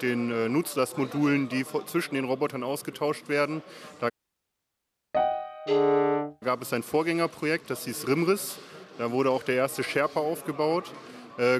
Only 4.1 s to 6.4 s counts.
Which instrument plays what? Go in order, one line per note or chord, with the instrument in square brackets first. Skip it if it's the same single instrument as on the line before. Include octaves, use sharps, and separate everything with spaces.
[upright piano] D#5 F#5 G5
[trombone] D3 [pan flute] G#4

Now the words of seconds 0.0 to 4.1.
den äh, Nutzlastmodulen, die zwischen den Robotern ausgetauscht werden. Da